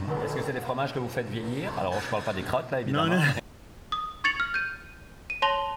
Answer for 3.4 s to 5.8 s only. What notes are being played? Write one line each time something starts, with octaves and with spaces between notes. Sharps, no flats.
D#6
C#6 G#6 A6 C#7 F7 F#7
F6
G6 D#7
D#7
C#5 A5 C6 A#6 F7 G7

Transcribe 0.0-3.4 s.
Est-ce que c'est des fromages que vous faites vieillir? Alors, je parle pas des crottes, là, Non, évidemment.